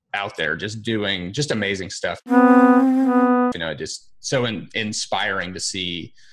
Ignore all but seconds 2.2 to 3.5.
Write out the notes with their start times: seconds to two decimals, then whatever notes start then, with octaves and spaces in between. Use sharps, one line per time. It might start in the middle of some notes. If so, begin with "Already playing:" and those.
2.28 B3 C4
3.00 B3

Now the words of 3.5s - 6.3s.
You know, just so in, inspiring to see